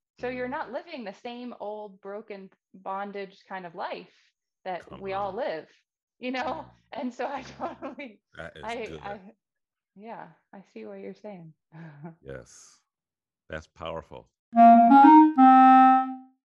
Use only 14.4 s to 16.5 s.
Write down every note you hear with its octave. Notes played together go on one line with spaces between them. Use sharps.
A#3
A#3
C#4
D#4
C4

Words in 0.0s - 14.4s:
So you're mm. not living the same old broken bondage kind of life that Come we on. all live, you know? And so I totally, I, I, yeah, I see what you're saying. yes, that's powerful.